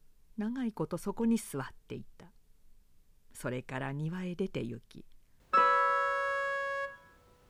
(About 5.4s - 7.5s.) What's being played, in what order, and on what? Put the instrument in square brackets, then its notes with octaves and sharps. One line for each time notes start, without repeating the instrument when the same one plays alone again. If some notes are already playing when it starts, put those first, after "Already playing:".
[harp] B4 E6 [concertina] C#5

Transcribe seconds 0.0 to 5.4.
長いことそこに座っていた。それから庭へ出て行き